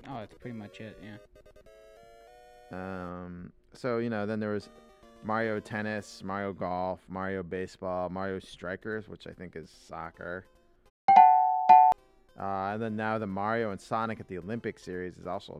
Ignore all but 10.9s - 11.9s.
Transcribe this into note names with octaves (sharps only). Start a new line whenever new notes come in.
G5
F#5 A5
F#5 A5